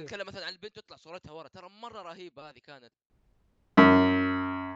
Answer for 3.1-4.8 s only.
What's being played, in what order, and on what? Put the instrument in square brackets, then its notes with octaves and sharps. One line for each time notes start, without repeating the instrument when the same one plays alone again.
[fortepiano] F#2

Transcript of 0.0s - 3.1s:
يتكلم مثلا عن البنت تطلع صورتها ورا ترى مرة رهيبة هذه كانت